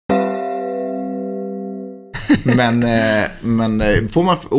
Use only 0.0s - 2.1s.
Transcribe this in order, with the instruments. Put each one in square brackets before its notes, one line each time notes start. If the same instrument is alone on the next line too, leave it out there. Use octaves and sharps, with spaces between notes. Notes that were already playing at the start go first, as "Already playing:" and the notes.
[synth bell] G3 C4 G4 B4 E5 F5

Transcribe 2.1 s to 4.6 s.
men, eh, men eh, får man,